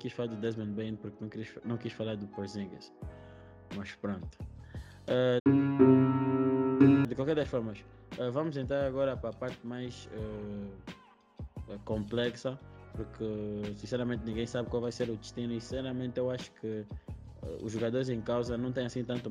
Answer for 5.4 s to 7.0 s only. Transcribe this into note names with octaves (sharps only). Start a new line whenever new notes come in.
C#3
C3
C#3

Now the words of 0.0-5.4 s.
quis falar do Desmond Bain porque não quis, não quis falar do Porzingis. Mas pronto. Uh,